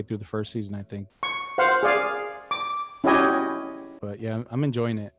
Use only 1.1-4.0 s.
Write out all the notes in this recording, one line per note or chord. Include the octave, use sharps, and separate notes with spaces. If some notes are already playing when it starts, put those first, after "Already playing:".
C#6
C5 F5 F#5
G#4 D5 F5
D6
C#4 E4 F#4 G4 D#5 G#5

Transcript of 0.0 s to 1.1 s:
through the first season, I think.